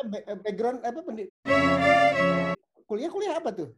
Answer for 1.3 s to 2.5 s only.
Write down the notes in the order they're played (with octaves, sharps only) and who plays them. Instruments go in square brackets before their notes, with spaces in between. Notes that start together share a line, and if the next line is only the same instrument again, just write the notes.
[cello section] F2 C#3 F3 C#5 E5
D5 F5
F2 C#3 F3 C#5 E5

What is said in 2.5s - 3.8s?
kuliah kuliah apa tuh?